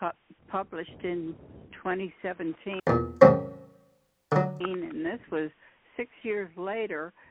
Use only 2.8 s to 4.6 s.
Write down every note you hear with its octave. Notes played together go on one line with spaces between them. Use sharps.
E2 A#2
D#2 G#2 C3 F#3 C4 C#4
D3 F#3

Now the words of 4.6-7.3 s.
and this was six years later.